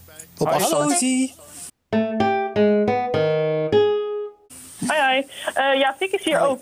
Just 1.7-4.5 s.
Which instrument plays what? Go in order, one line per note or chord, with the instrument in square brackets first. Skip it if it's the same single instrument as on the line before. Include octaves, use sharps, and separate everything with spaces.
[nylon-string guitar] A3
G4
G#3
B3
D#3
G#4